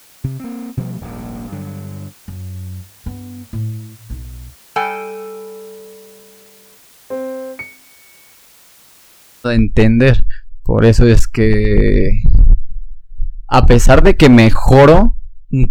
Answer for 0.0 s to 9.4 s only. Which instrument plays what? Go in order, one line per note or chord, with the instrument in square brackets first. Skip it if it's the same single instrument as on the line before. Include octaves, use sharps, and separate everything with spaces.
[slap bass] C3
A#3 C4
B2 F3 G3 A3
D#1 A#1 D#2 G#2
G2 D3 F#3
[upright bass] F#2
G2 B3
A2
B1 D#4
[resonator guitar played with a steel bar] G3 A4 G5 G#5
[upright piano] C4
C#7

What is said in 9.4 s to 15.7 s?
de entender. Por eso es que. A pesar de que mejoro un